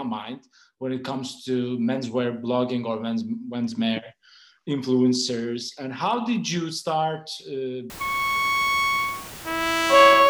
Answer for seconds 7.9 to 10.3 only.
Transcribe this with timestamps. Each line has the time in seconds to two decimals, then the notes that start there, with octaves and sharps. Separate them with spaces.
8.02 C#6
9.47 E4
9.92 C#5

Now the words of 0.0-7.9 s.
mind when it comes to menswear blogging or men's menswear influencers. And how did you start uh,